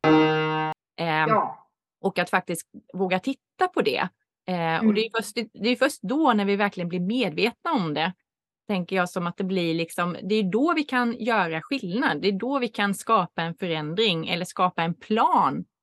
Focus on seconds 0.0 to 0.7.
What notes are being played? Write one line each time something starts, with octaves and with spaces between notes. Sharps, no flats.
D#3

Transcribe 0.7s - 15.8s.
Eh, ja. Och att faktiskt våga titta på det. Eh, mm. Och det är, först, det är först då när vi verkligen blir medvetna om det, tänker jag som att det blir liksom, det är då vi kan göra skillnad. Det är då vi kan skapa en förändring eller skapa en plan